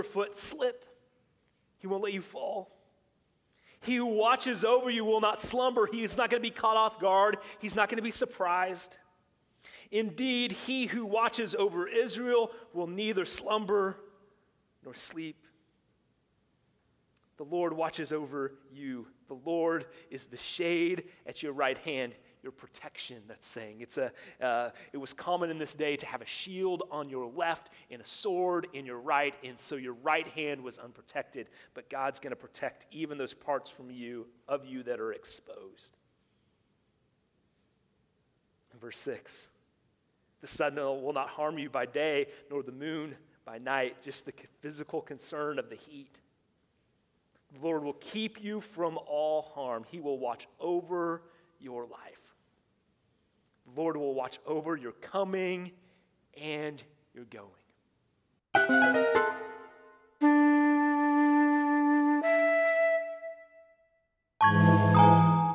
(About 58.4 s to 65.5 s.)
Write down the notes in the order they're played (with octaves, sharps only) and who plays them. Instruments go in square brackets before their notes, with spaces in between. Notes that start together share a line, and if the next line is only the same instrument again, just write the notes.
[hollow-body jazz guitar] G4 E5 G5 [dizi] F#6
[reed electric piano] C4 F5 [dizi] F#6
[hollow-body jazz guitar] B4 E5 G#5
[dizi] A#4 [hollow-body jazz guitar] D#5
[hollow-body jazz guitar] G#4 A4 [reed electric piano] A5 C6 F#6
[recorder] D4
E5
[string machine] G#2 E3 [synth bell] A5 C#6 G#6
[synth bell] G#5 A#5 D#6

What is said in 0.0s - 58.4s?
foot slip. He won't let you fall. He who watches over you will not slumber. He is not going to be caught off guard. He's not going to be surprised. Indeed, he who watches over Israel will neither slumber nor sleep. The Lord watches over you. The Lord is the shade at your right hand, your protection, that's saying. It's a, uh, it was common in this day to have a shield on your left and a sword in your right, and so your right hand was unprotected. But God's going to protect even those parts from you, of you that are exposed. verse 6 the sun will not harm you by day, nor the moon by night, just the physical concern of the heat. The Lord will keep you from all harm. He will watch over your life. The Lord will watch over your coming and your going,